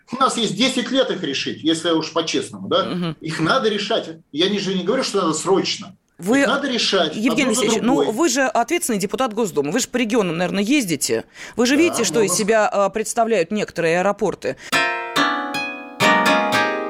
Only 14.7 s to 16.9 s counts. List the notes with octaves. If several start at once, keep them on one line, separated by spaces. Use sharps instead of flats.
F4 A#4 C5 E5 F5
B3 C#4 D4 E4
G#5
F#3 G#3 A#3 B3 D4 A#4
G#3 C#4 F4 G#4
C4 D#4 G4 G#4 A#5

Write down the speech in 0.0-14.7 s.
У нас есть 10 лет их решить, если уж по-честному. Да? Угу. Их надо решать. Я же не говорю, что надо срочно. Вы, надо решать. Евгений Алексеевич, ну вы же ответственный депутат Госдумы, вы же по регионам, наверное, ездите. Вы же да, видите, что из себя а, представляют некоторые аэропорты.